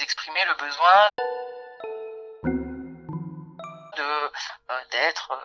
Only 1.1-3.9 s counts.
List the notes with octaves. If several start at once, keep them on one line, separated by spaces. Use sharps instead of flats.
A#4 B4 F#5 A5 F#6 A6
A4 E5
D2 E3 B3 C4 F#4
D#3 F3
E5 D6